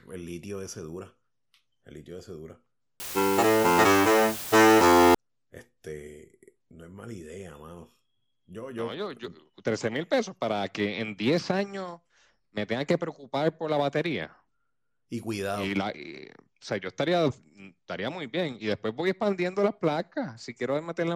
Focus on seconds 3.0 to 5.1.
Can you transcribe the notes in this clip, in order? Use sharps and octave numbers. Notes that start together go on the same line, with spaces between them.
G2
A#2
A2
F2
A2
G2
A2
A2
F2